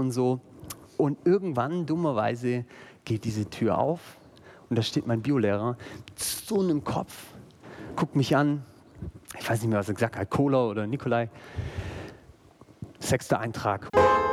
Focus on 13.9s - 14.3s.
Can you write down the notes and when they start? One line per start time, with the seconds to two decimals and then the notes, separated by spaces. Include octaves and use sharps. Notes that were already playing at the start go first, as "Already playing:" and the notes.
13.93 G#4
13.97 C5
14.00 A4